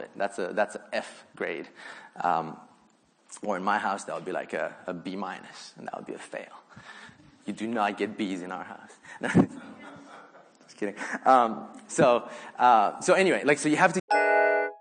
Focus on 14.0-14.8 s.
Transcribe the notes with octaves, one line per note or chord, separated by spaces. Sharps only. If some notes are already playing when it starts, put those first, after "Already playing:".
D4 G#4 A#4 B4 D#5 E5 G#5 F#6